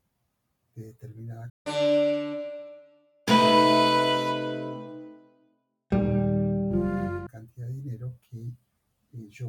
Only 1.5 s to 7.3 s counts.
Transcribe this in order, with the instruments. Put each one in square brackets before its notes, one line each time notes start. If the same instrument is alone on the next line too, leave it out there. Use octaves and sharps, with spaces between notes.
[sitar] D3 D4
[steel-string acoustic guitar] C3 A3 D#4 [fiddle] B4
[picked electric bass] D#2 A#2 D#3 [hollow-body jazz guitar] G3
[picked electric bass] F#1 F3 [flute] F4